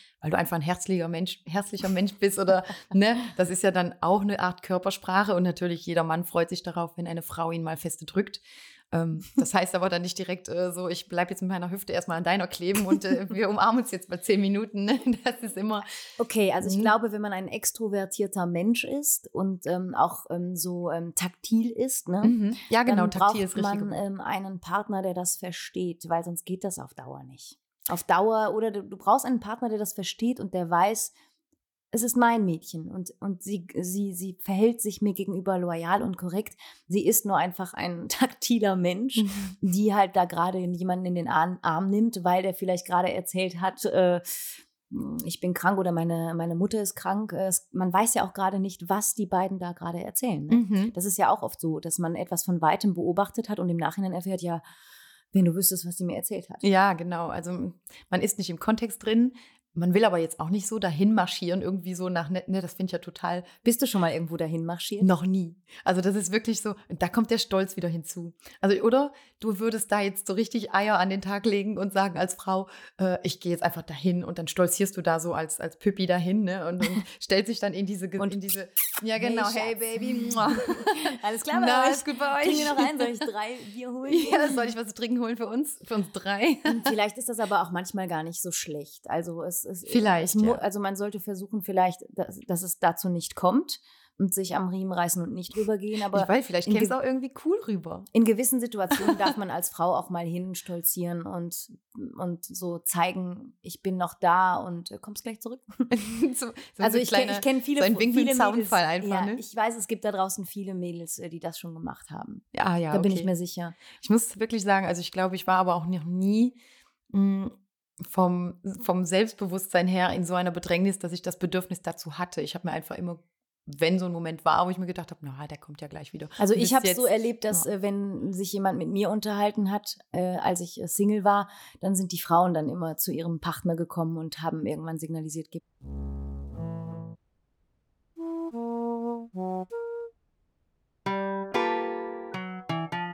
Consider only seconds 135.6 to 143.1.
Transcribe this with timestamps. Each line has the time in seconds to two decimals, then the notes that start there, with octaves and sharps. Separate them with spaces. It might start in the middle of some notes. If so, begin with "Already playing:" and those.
135.84 C#2
136.54 A2 E3
138.17 E4
138.52 A#3
139.34 F#3
139.71 A#4
141.06 G3
141.54 A#3 F4 G4 A4 B4
142.34 F#3
142.69 E3
142.92 F3